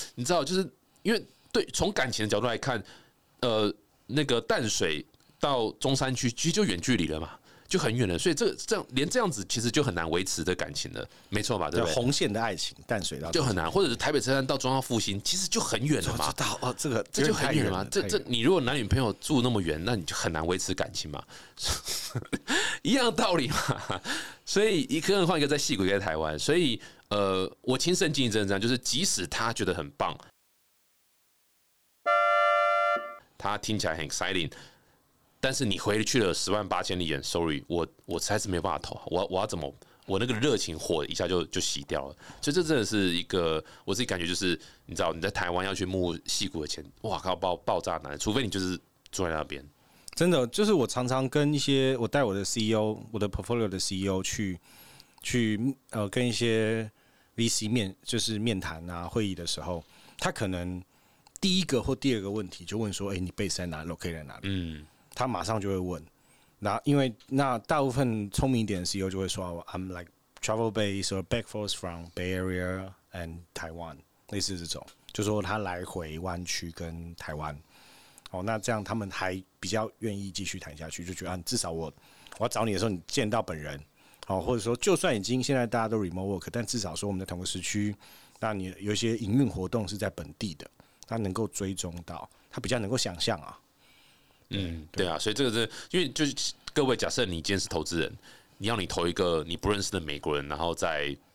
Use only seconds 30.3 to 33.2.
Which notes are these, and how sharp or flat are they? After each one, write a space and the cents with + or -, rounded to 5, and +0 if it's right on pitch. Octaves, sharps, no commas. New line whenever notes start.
D5 +5 F5 -30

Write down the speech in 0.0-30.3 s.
你知道，就是因为对从感情的角度来看，呃，那个淡水到中山区其实就远距离了嘛，就很远了，所以这这样连这样子其实就很难维持的感情了，没错吧？对不对？红线的爱情，淡水到就很难，或者是台北车站到中央复兴，其实就很远了嘛我知。道哦，这个这就很远了嘛。这这，你如果男女朋友住那么远，那你就很难维持感情嘛，一样的道理嘛。所以一个人换一个在戏谷，一个在台湾，所以呃，我亲身经历真的这样，就是即使他觉得很棒，